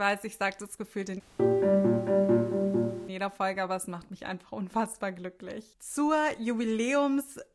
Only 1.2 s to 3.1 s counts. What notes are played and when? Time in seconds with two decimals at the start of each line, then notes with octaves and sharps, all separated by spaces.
1.39 A#2 G4
1.62 G3
1.84 A#2
2.07 G3
2.29 A#2
2.51 G3
2.74 A#2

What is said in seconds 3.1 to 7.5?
jeder Folge, aber es macht mich einfach unfassbar glücklich. Zur Jubiläums